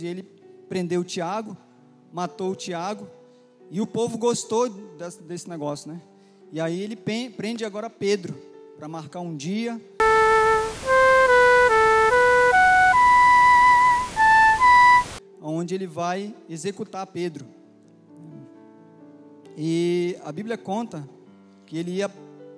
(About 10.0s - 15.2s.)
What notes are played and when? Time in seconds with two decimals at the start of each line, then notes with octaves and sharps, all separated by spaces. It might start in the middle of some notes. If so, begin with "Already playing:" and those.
Already playing: A4
10.86 C5
11.28 B4
11.69 A4
12.11 B4
12.52 F#5
12.94 B5
14.18 A5
14.61 B5